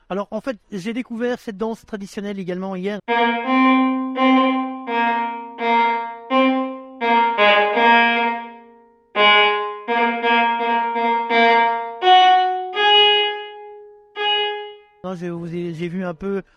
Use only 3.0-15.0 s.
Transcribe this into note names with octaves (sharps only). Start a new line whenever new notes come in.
A#3
C4
C4
A#3
A#3
C4
A#3
G#3
A#3
G#3
A#3
A#3
A#3
A#3
A#3
F#4
G#4
G#4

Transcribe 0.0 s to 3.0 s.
Alors en fait, j'ai découvert cette danse traditionnelle également hier.